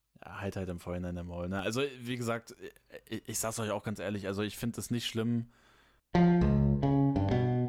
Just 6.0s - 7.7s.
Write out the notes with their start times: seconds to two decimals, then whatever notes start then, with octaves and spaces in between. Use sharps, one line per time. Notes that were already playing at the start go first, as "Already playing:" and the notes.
6.15 F3
6.41 C#2
6.83 C#3
7.16 G2
7.31 B2